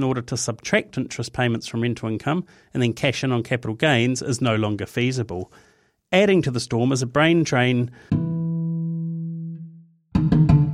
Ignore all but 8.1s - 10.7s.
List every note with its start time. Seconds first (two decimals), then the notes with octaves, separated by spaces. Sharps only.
8.12 E3
10.15 D#3
10.32 D#3
10.49 D3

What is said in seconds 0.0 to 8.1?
order to subtract interest payments from rental income and then cash in on capital gains is no longer feasible. Adding to the storm is a brain drain